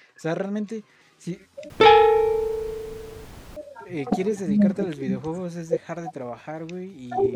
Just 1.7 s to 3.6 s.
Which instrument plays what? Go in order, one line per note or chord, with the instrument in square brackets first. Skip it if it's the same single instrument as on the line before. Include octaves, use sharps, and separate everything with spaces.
[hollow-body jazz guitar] A4 A#4 G#5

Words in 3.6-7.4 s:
eh, quieres dedicarte a los videojuegos es dejar de trabajar, güey, y